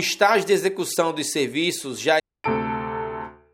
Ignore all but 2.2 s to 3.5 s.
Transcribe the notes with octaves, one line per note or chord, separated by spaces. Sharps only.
D2 C3 A4 D7